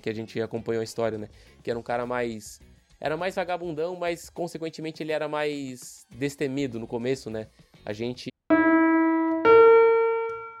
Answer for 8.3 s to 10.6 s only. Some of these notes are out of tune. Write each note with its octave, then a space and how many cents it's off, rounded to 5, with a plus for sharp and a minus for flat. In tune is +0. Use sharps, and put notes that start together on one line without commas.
E4 -25
A#4 -40